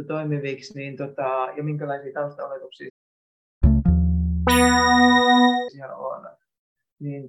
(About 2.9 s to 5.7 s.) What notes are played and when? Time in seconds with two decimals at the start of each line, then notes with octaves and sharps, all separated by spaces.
3.63 C#2 C#3 A3
3.85 D#2 F3
4.47 B3 A#6